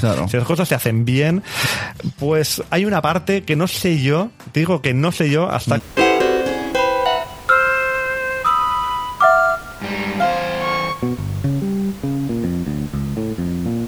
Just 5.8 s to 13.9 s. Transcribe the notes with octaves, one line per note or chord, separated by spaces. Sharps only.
C#4 E4 G4 A4 B4 C5 F#5
C4 F#4 C5 D5
C#4 E4 G#4
B4 C5 G5 B5
E5 F#5 A#5
C5 E6 F6
B5 D#6 E6
E5 F#5 D6 F6
G#2 G3
E2 C5 F5
C#6
B2
G1
C#3
G3
C#3
A#2
F2
D2
C#2
A2
F2
A#2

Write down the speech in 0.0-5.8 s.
Claro. si las cosas se hacen bien, pues hay una parte que no sé yo, digo que no sé yo hasta Mm.